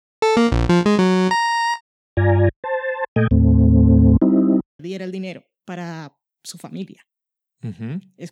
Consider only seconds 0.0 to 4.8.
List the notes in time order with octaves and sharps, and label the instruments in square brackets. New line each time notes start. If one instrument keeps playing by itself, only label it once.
[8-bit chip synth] A4
A#3
A#1
F3
G#3
F#3
A#5
[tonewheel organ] G2 F4 D5 G#5 A#5
C5 A5
A#2 A3 A4 D#5 G5 G#5
D#2 A2 A3 C4
G3 C4 D#4 E4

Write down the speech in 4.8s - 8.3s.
diera el dinero para su familia. Es